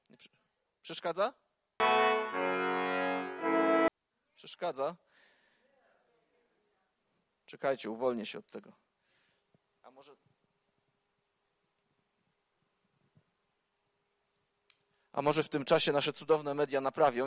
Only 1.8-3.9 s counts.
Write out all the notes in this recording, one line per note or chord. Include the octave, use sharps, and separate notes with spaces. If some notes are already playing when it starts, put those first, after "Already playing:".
Already playing: B2 A3 F#4
F#2 C#3 F#3 C#4
F#2 E3 A3 E4